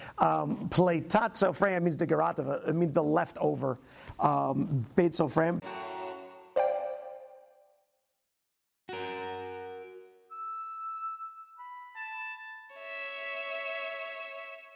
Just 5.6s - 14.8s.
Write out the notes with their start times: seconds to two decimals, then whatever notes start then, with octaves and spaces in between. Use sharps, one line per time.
5.62 F#2 A2 F#4
6.56 C5 D5 F5 G5
8.89 F#4 A#4
10.32 E6
11.59 B5
11.96 A5
12.76 C#5 E5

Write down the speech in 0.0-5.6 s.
Um, Pleitat means the geratava. It means the leftover. Um, Beit sofreim.